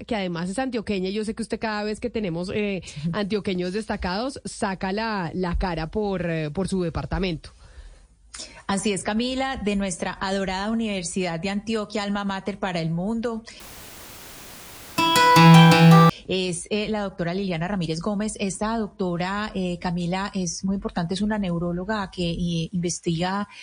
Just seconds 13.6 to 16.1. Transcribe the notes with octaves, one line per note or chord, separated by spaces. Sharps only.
E4
B4
E3
G5
E3
G4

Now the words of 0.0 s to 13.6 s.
que además es antioqueña. Yo sé que usted cada vez que tenemos eh, antioqueños destacados saca la, la cara por por su departamento. Así es, Camila, de nuestra adorada Universidad de Antioquia, Alma Mater para el Mundo,